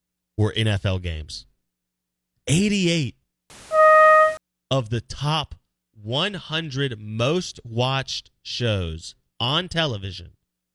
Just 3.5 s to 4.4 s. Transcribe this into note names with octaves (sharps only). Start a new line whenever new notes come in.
D#5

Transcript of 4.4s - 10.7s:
of the top 100 most watched shows on television